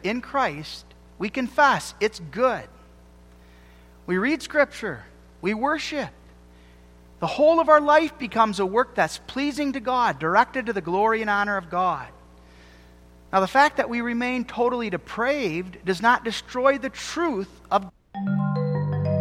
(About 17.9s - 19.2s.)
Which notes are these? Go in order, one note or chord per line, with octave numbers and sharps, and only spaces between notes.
G3
D3
C6
B4
G2
F#3
D#5